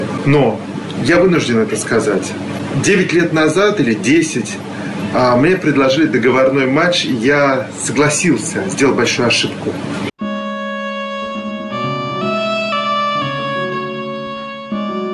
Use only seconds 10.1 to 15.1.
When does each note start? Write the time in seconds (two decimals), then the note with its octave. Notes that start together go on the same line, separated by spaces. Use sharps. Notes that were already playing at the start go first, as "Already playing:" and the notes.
10.21 G#3 C#5
11.22 A3
11.35 G#3
11.47 G#3
11.60 G#3
11.71 B2 D5
11.84 C#3
12.10 F#3
12.21 G#3 E5
12.72 D5
13.15 D3
13.21 C#3 C#5
13.38 A3
13.56 F#3
13.71 A3 C#5
14.72 G#3 D5
14.89 F#3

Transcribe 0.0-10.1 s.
Но я вынужден это сказать. Девять лет назад или десять а, мне предложили договорной матч, я согласился, сделал большую ошибку.